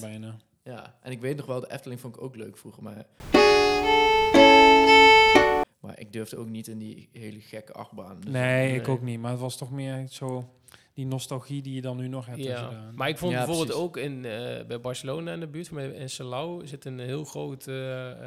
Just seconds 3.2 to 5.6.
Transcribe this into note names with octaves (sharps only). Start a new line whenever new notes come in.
D4 F#4 G#4
A4
C#4 E4 A4
A4
D4 F#4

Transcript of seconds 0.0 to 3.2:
bijna. Ja, en ik weet nog wel, de Efteling vond ik ook leuk vroeger, maar,